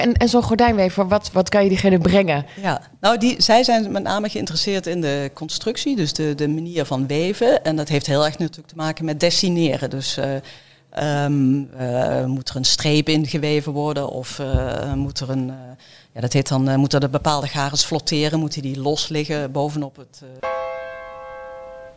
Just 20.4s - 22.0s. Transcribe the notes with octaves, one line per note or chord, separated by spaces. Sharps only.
C5 E5 G#5 C#6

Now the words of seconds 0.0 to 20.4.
En, en zo'n gordijnwever, wat, wat kan je diegene brengen? Ja, nou die, zij zijn met name geïnteresseerd in de constructie, dus de, de manier van weven. En dat heeft heel erg natuurlijk te maken met dessineren. Dus eh, ehm, eh, moet er een streep in geweven worden of eh, moet er een, ja dat heet dan, moeten er bepaalde garens flotteren, moeten die los liggen bovenop het,